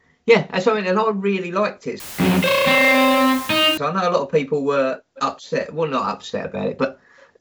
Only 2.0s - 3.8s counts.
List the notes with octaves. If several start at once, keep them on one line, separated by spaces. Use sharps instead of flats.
F2 F#3
C5 C#5
C4
D#4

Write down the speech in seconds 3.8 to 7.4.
So I know a lot of people were upset. Well, not upset about it, but